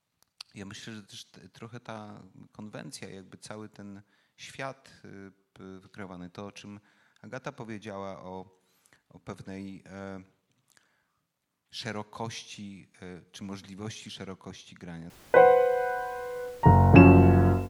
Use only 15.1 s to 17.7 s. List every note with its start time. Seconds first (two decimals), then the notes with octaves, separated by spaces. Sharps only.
15.34 B4 C5 F#5
16.63 F#1 A#5
16.93 F#1 F#2 F3 C#4 E7